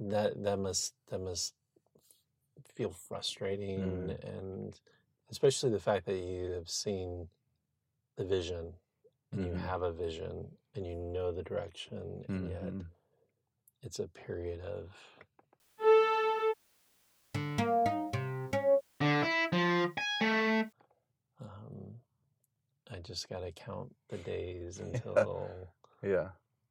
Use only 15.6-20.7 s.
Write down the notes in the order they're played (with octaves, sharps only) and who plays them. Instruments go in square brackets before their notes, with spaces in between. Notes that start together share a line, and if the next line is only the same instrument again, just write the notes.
[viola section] A4
[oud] D3
A#3
D#4
C3
C#4
[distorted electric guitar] D3
E4
F3
G#5
A3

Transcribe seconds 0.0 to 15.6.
That that must that must feel frustrating, Mm. and especially the fact that you have seen the vision, and you Mhm. have a vision, and you know the direction, and yet Mhm. it's a period of